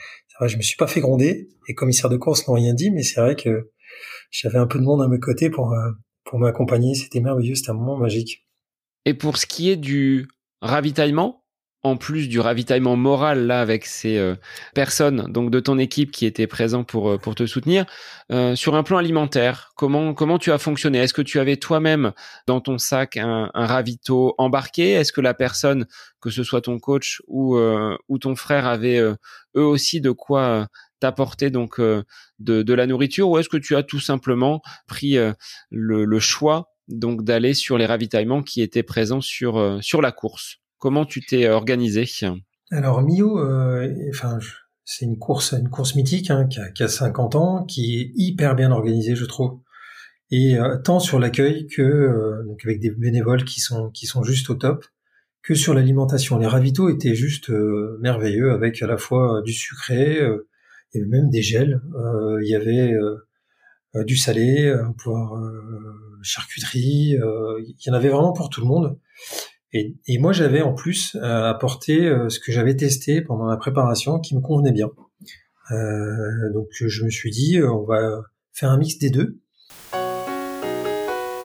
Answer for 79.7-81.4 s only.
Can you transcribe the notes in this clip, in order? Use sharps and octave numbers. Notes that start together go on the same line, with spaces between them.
B2 F#3 C#5 F#5
C#4 F#4
B2 F#3 D#4 G#4
D#4 G#4
F#4 B4